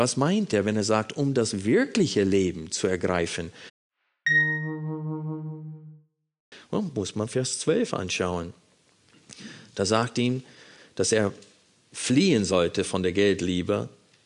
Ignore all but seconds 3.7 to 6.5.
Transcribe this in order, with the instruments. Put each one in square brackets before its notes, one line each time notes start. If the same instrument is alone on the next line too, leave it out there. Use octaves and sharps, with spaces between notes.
[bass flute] D#3 [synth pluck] A#6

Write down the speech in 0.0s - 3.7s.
Was meint er, wenn er sagt, um das wirkliche Leben zu ergreifen?